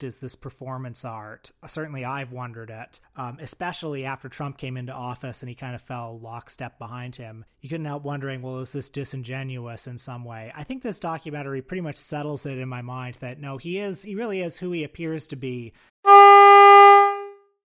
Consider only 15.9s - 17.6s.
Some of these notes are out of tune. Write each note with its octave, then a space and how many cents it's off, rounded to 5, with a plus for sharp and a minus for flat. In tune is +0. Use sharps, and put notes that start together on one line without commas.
G4 +45